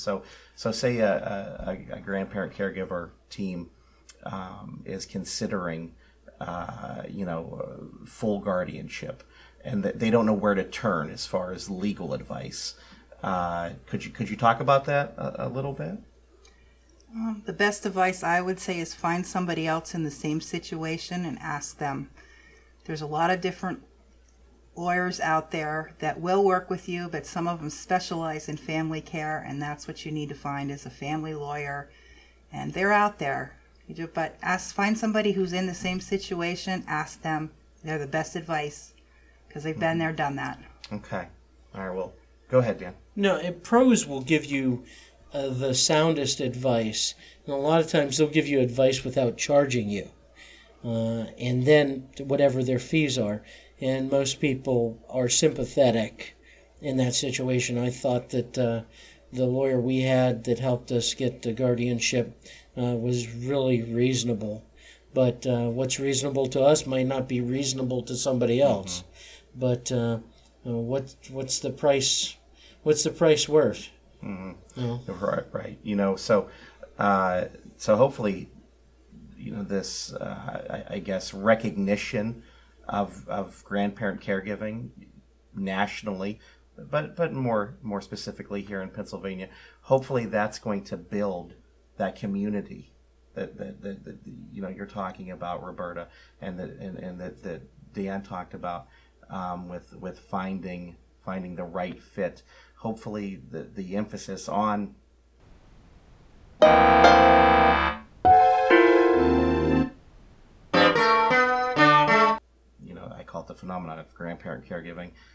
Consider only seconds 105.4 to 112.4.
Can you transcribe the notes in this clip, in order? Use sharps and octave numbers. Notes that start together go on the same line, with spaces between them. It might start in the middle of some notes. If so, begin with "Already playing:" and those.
D2 E3 F3 A#3 C4 E4 D#5
D4 C5 F5
A4 C5 F#5 G#5
E4 F4 A#4
D#2 C4 A5
G2 F3 C4
A3 A#4
B3
D3 D4
G#3 A3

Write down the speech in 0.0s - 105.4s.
So so say a, a, a grandparent caregiver team um, is considering uh, you know full guardianship and that they don't know where to turn as far as legal advice uh, could you could you talk about that a, a little bit? Um, the best advice I would say is find somebody else in the same situation and ask them. There's a lot of different lawyers out there that will work with you, but some of them specialize in family care, and that's what you need to find is a family lawyer. And they're out there. But ask, find somebody who's in the same situation. Ask them. They're the best advice because they've been mm-hmm. there, done that. Okay. All right. Well, go ahead, Dan. No, pros will give you uh, the soundest advice, and a lot of times they'll give you advice without charging you, uh, and then whatever their fees are. and most people are sympathetic in that situation. I thought that uh, the lawyer we had that helped us get the guardianship uh, was really reasonable. But uh, what's reasonable to us might not be reasonable to somebody else. Mm-hmm. But uh, what what's the price? What's the price worth? Mm-hmm. You know? Right, right. You know, so uh, so hopefully, you know, this uh, I, I guess recognition of of grandparent caregiving nationally but but more more specifically here in Pennsylvania, hopefully that's going to build that community that that, that, that you know you're talking about Roberta and that and, and that, that Dan talked about um, with with finding finding the right fit. Hopefully the the emphasis on